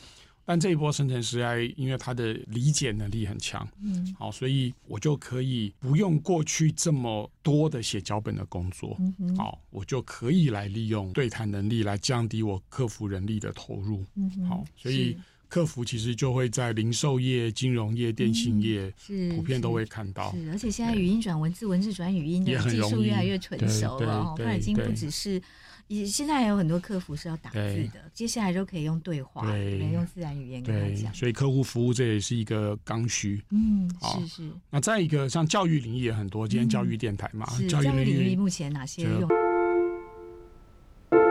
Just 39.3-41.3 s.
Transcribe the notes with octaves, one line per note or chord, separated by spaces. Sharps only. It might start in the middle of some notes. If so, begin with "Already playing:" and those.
Already playing: F4 A4
F4 A4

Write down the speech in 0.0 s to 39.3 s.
但这一波生成式 AI，因为它的理解能力很强，嗯，好，所以我就可以不用过去这么多的写脚本的工作，嗯，好，我就可以来利用对谈能力来降低我客服人力的投入，嗯，好，所以。客服其实就会在零售业、金融业、电信业，是普遍都会看到。是，而且现在语音转文字、文字转语音的技术越来越成熟了哦，它已经不只是，现在还有很多客服是要打字的，接下来就可以用对话，对，用自然语言跟他讲。所以客户服务这也是一个刚需。嗯，是是。那再一个，像教育领域也很多，今天教育电台嘛，教育领域目前哪些用？